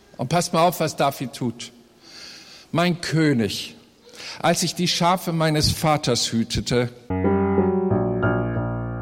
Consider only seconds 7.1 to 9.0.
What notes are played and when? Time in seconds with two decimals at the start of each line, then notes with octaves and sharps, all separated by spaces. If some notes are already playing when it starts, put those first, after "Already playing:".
Already playing: F#2
7.24 G3
7.58 F#3
7.90 A#1
8.23 A#1 F6
8.56 A#1